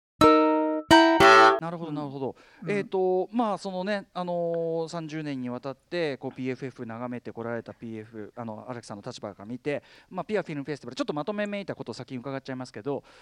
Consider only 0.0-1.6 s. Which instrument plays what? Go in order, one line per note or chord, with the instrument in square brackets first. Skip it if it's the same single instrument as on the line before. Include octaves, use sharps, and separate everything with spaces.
[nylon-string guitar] D#4 A#4 [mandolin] E6
[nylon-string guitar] E4 [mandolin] F#5 G5 A#5
[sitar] A2 [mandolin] E4 A4 [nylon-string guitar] G4